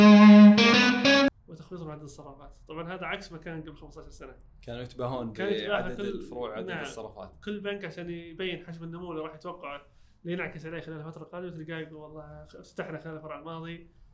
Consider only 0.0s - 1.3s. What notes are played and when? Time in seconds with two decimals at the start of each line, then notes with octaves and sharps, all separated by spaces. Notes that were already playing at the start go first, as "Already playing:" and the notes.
Already playing: G#3
0.58 A#3
0.74 B3
1.05 C#4